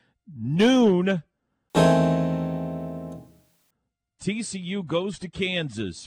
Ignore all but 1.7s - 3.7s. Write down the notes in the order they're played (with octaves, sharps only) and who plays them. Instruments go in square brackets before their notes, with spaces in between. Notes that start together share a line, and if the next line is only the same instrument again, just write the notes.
[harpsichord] E2 D#3 A3 C4 D#4 G#5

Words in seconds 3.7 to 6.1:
TCU goes to Kansas.